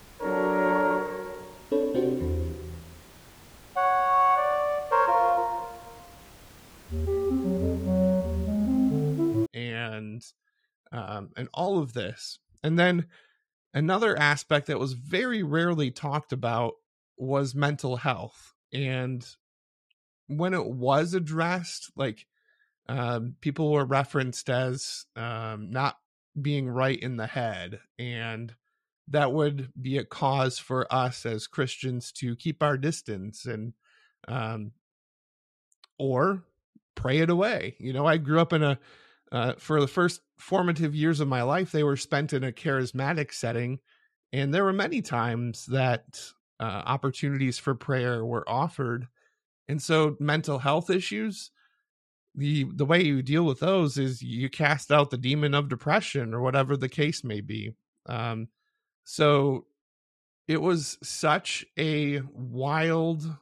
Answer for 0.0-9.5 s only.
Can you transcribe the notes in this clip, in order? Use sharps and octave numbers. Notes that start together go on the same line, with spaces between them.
F#3 D4 A4 A#4 C#5
C4 D4 A4 C#5 B5
C3 C4 D4 F#4 G4 C5
E2 E3
C#5 F#5
D5
A#4 C5 C#5
F4 A#4
D#2
G4
C4
F#3
F2
F#3
D#2
G#3
C4
D3
E4
A2